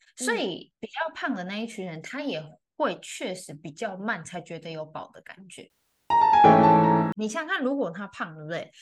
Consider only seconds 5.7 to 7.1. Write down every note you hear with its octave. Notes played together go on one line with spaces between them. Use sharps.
A#5
A5
G#5
G#2 E3 A3 C#4 G5
A5
A#5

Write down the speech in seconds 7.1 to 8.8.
你想想看，如果他胖，对不对？